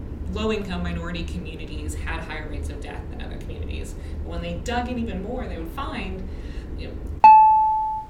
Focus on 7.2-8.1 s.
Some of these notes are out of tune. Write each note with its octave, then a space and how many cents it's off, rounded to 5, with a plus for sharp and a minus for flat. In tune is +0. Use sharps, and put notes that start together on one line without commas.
A5 -20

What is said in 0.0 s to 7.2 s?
low income minority communities had higher rates of death than other communities. But when they dug in even more, they would find you know,